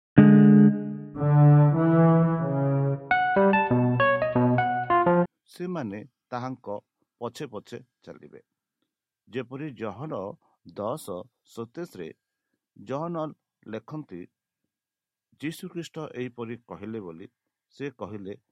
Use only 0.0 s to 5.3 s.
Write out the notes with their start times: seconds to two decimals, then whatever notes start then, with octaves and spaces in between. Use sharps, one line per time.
0.18 D3 G#3
1.18 D3
1.76 E3
2.41 C#3
3.11 F#5
3.36 G3
3.53 A5
3.71 B2
4.00 C#5
4.22 D#5
4.35 B2
4.58 F#5
4.90 F4
5.06 F3